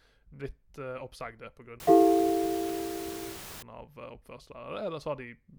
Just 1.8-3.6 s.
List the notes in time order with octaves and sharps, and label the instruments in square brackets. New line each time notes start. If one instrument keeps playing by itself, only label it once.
[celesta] E4 G4 A4 F5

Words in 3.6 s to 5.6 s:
Uh, oppførsler. Eller så har de